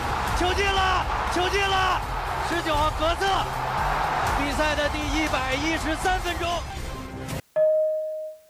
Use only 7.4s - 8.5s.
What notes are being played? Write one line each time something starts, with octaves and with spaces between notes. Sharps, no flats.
D#5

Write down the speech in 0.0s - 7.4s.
球进了，球进了，十九号格策，比赛的第一百一十三分钟。